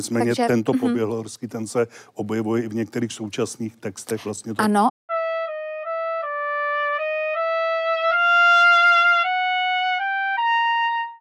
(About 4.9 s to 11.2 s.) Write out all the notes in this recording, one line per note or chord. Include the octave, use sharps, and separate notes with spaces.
E5
D#5
E5
D5
D#5
E5
F5
F#5
G5
A#5